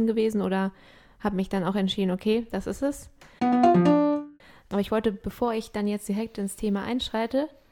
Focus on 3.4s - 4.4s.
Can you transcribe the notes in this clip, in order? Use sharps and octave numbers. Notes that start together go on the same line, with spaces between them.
B3
B3
F4
F3
D4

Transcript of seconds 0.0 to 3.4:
gewesen oder habe mich dann auch entschieden, okay, das ist es.